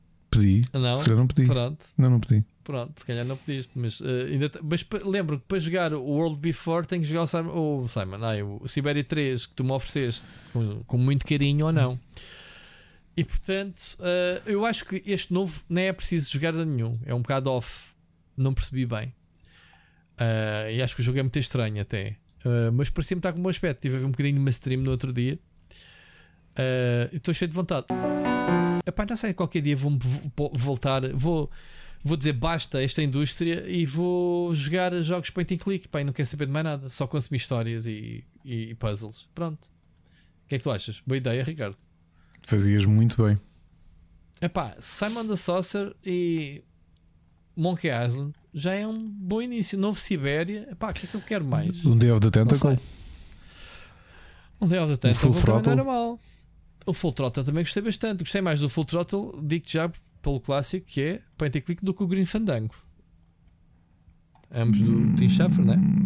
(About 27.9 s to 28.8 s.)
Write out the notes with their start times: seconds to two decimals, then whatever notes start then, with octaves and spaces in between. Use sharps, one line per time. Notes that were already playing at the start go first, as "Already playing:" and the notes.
Already playing: B2 F#3
28.03 D4
28.25 B3
28.48 F3